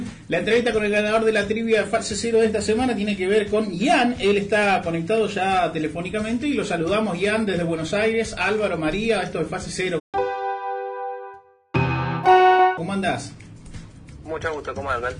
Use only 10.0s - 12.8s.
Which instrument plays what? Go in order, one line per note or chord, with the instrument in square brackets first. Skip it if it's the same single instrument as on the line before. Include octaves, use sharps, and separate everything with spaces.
[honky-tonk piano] G4 B4
E2 C3 D#7
[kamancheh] F#4 [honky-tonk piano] F#5 A#5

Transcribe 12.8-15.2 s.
¿Cómo andás? Mucho gusto, ¿cómo andan?